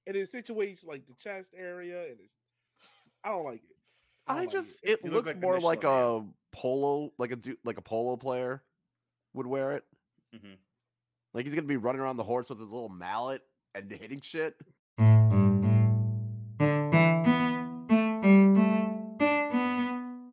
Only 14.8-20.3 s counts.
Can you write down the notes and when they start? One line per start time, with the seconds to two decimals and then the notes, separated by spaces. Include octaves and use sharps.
14.98 A2
15.30 G2
15.63 A2
16.60 D3
16.93 E3
17.25 B3
17.89 A3
18.23 G3
18.55 A3
19.20 D4
19.52 B3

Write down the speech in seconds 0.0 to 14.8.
And it situates like the chest area, and it's I don't like it. Don't I just it. it You look looks like more like Michelin a polo, like a du- like a polo player would wear it. Mhm. Like he's gonna be running around the horse with his little mallet and hitting shit.